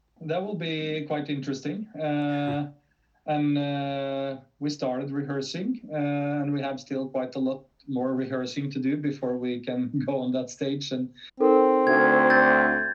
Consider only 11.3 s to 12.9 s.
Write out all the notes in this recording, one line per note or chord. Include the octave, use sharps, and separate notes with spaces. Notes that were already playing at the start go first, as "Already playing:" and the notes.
C4 D#4 A4 A#4
D2 G#6
G6 A6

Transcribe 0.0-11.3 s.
That will be quite interesting. Uh, and uh, we started rehearsing uh, and we have still quite a lot more rehearsing to do before we can go on that stage and